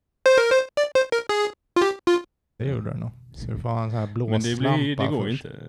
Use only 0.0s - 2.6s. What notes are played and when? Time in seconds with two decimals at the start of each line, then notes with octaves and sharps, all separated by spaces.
0.26 C5
0.38 A#4
0.50 C5
0.77 D5
0.95 C5
1.12 A#4
1.29 G#4
1.76 F4
1.81 G4
2.07 F4